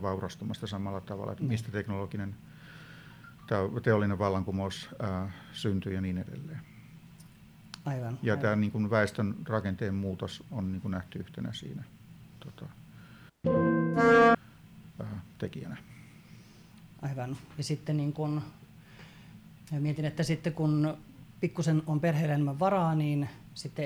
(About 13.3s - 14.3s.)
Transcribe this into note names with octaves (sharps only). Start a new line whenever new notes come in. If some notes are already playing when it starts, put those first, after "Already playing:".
E3 A#3 C5
A#3 B3 C#4